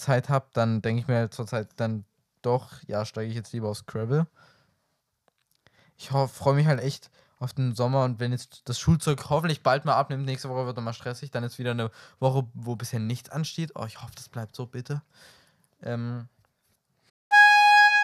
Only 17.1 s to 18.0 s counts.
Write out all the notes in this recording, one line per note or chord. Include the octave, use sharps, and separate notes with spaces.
G#5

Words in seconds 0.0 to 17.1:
Zeit habe, dann denke ich mir zurzeit dann doch, ja, steige ich jetzt lieber aufs Gravel. Ich freue mich halt echt auf den Sommer und wenn jetzt das Schulzeug hoffentlich bald mal abnimmt, nächste Woche wird dann mal stressig, dann ist wieder eine Woche, wo bisher nichts ansteht. Oh, ich hoffe, das bleibt so, bitte. Ähm,